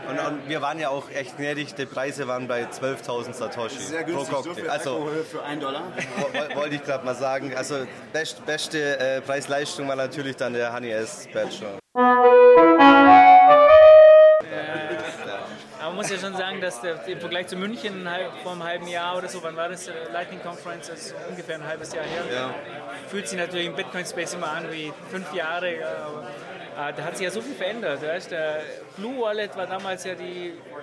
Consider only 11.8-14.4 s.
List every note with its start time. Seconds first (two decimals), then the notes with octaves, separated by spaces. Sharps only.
11.97 B3
12.22 B4
12.56 E4
12.79 C#4
13.07 F#5
13.48 D5
13.68 D#5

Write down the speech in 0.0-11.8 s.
Und, und, wir waren ja auch echt gnädig, die Preise waren bei 12.000 Satoshi Sehr günstig, pro Cocktail. So viel also für einen Dollar. Wollte ich gerade mal sagen. Also best, beste äh, Preis-Leistung war natürlich dann der Honey S Bachelor.